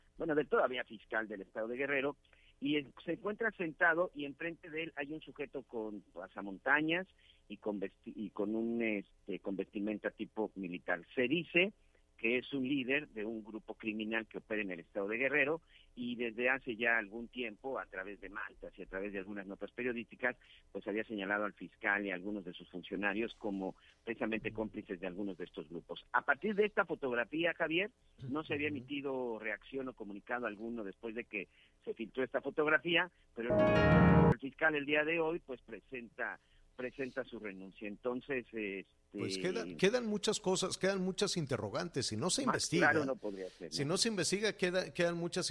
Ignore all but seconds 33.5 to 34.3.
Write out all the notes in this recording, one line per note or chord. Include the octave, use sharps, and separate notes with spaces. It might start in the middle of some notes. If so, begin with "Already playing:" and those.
Already playing: A#1 G#3 D#4
C#4
G#4
D#2 A#4
F1
C#3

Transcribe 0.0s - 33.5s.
bueno, del todavía fiscal del estado de Guerrero, y se encuentra sentado y enfrente de él hay un sujeto con pasamontañas y con, y con un este, con vestimenta tipo militar. Se dice que es un líder de un grupo criminal que opera en el estado de Guerrero y desde hace ya algún tiempo, a través de maltas y a través de algunas notas periodísticas, pues había señalado al fiscal y a algunos de sus funcionarios como precisamente cómplices de algunos de estos grupos. A partir de esta fotografía, Javier, no se había emitido reacción o comunicado alguno después de que se filtró esta fotografía, pero